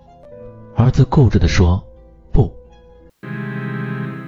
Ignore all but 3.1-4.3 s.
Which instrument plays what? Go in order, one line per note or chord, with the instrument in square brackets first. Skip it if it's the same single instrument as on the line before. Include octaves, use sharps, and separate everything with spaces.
[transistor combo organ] C3 D#3 E3 G3 G#3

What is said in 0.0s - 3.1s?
儿子固执的说：“不。”